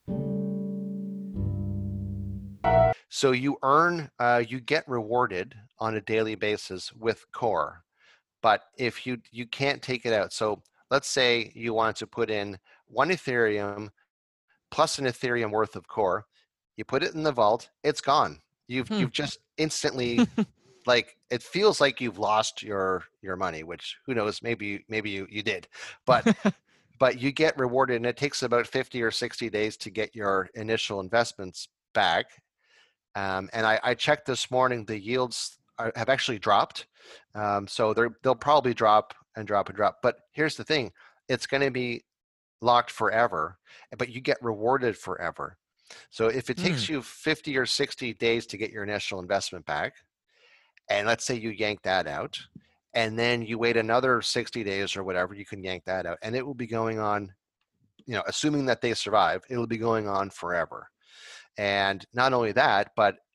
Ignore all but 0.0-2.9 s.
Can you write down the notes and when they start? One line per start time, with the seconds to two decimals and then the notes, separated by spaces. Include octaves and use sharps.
0.08 C#3 G3 A3
1.34 C#2 G2
2.64 A#1 A#4 E5 F#5